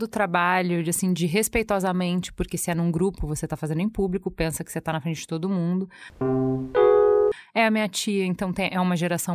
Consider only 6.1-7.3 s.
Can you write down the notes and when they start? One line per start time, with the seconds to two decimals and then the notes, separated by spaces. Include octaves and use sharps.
6.21 C3
6.75 F#4 G#4 B4